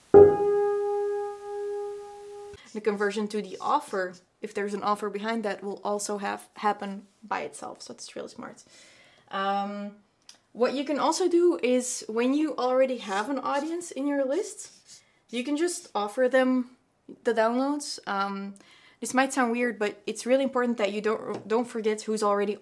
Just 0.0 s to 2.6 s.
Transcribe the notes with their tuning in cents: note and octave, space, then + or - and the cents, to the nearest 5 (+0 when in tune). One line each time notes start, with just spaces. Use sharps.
G#4 -25